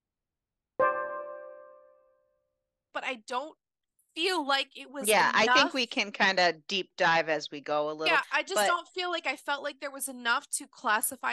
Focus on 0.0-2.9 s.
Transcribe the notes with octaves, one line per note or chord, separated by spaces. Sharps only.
C5 D5